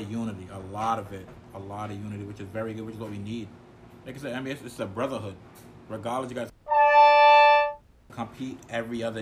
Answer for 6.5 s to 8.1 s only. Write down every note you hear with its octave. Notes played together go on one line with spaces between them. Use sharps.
D5 A5